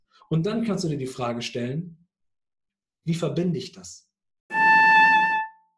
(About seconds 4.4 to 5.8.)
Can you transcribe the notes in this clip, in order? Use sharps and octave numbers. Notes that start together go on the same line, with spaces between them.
A5